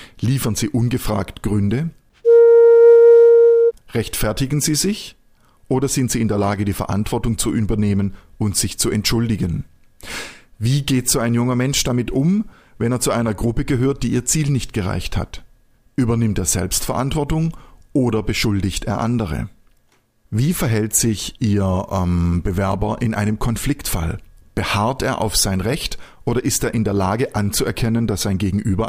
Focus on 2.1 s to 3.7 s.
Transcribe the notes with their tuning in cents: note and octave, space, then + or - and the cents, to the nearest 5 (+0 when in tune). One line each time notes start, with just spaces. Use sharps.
A#4 +0